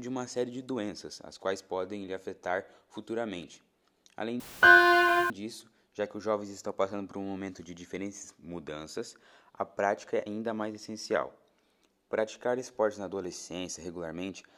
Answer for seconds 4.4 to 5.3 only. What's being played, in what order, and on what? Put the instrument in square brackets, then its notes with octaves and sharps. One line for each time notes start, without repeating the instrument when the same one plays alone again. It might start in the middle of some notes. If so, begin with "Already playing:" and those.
[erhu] F4 [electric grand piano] F#6 G6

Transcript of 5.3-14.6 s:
disso, já que os jovens estão passando por um momento de diferentes mudanças, a prática é ainda mais essencial. Praticar esportes na adolescência regularmente